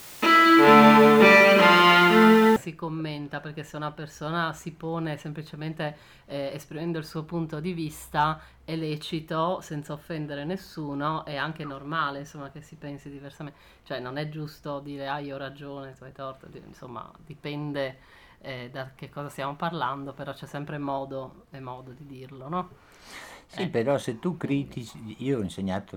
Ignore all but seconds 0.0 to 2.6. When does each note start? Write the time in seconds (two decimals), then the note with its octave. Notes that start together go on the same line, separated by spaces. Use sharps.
0.22 E4
0.59 D3 A3
1.20 G3
1.58 F3 F4
2.11 A3